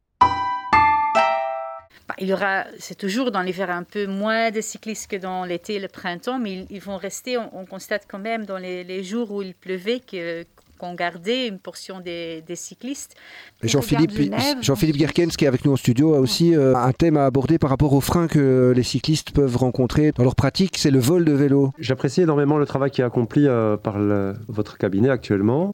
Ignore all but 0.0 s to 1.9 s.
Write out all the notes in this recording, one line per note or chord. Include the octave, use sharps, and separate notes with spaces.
G5 B5
A5 D6 C7
E5 G5 A#5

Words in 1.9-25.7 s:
Bah, il y aura, c'est toujours dans l'hiver un peu moins de cyclistes que dans l'été et le printemps, mais ils, ils vont rester, on, on, constate quand même dans les, les jours où il pleuvait que, qu'on gardait une portion des, des cyclistes. Jean-Philippe Jean Gerkens, qui est avec nous en studio, a aussi euh, un thème à aborder par rapport aux freins que les cyclistes peuvent rencontrer dans leur pratique, c'est le vol de vélo. J'apprécie énormément le travail qui est accompli euh, par le, votre cabinet actuellement.